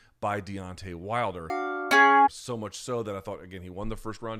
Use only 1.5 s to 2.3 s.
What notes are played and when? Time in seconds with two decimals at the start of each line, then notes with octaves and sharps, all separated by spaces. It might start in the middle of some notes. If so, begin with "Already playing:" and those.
Already playing: D4 F#4 F5
1.91 C#4 G#4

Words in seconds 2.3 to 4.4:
So much so that I thought again he won the first round.